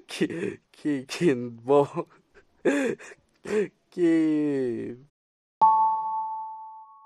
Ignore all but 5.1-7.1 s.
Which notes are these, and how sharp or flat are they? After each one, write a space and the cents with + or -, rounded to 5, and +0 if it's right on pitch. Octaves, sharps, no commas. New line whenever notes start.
A5 +0 C#6 +0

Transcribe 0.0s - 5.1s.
que, que, que. Bom. Que.